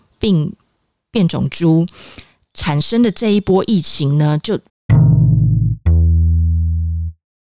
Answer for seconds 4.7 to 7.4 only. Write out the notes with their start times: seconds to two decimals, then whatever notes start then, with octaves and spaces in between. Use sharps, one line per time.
4.90 A1 C3 D#3
5.86 E2